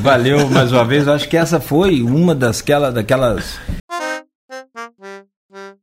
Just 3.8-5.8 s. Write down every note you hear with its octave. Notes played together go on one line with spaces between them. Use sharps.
F4
C4 D#4
C4
A#3
G3
G3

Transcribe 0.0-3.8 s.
Valeu mais uma vez. Acho que essa foi uma das daquelas